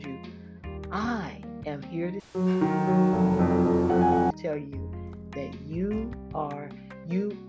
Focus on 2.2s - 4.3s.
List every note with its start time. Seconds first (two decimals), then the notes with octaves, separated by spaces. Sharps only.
2.35 F#3
2.61 D#3
2.87 F#3
3.13 F1
3.39 F2
3.65 F2
3.90 F2 F#5
4.01 G#5
4.12 F#5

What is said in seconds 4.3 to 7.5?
tell you that you are you